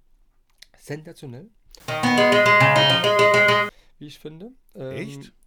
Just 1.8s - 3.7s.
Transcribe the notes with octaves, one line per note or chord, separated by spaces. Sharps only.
D#3
B3
G#3
G#3
G#3
C#3
D#4
F3
G#3
G#3
G#3
G#3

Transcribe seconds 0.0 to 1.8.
sensationell,